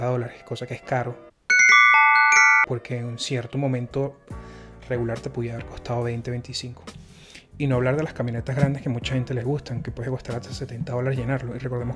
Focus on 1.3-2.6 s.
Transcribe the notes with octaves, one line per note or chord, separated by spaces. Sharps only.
F#6 C#7
C7
D6 B6 C#7
A5
F#6
D7
F6 B6 C#7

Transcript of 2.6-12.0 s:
porque en un cierto momento regular te podía haber costado 20, 25. Y no hablar de las camionetas grandes que mucha gente les gustan, que puede costar hasta 70 dólares llenarlo. Y recordemos